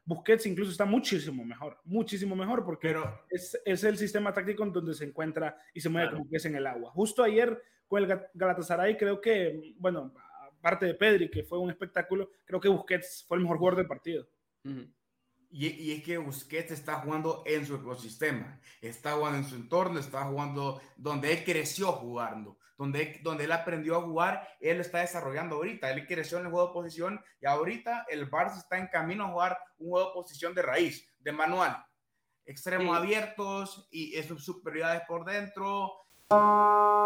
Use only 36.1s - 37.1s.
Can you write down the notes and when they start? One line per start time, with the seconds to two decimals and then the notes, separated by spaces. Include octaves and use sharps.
36.31 G#3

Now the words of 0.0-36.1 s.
Busquets incluso está muchísimo mejor, muchísimo mejor, porque es, es, el sistema táctico en donde se encuentra y se mueve como pez en el agua. Justo ayer con el Galatasaray, creo que, bueno, aparte de Pedri, que fue un espectáculo, creo que Busquets fue el mejor jugador del partido. Y, es que Busquets está jugando en su ecosistema, está jugando en su entorno, está jugando donde él creció jugando, donde, donde él aprendió a jugar, él está desarrollando ahorita. Él creció en el juego de posición y ahorita el Barça está en camino a jugar un juego de posición de raíz, de manual. Extremos abiertos y sus superioridades por dentro,